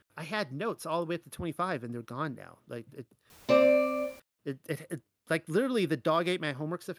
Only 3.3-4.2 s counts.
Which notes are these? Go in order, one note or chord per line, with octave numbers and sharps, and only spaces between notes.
C4 D5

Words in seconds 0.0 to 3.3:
I had notes all the way up to 25 and they're gone now. Like it,